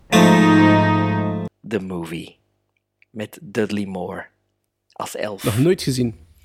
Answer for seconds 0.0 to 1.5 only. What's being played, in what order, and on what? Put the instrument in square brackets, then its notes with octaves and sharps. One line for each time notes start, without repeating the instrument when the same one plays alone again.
[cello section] G#2 D#4 [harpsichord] F3 A3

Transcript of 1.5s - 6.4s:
the movie. Met Dudley Moore als elf. Nog nooit gezien.